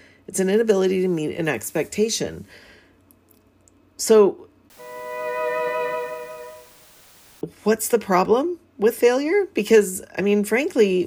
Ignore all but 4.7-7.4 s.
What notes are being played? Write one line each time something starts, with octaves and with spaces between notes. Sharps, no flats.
B4 D#5